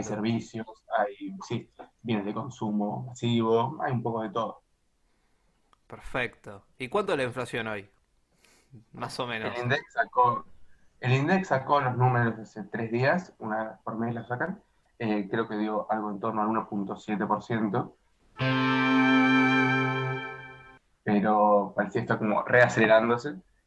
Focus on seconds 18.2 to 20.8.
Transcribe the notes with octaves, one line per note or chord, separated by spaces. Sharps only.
C3 A4 G5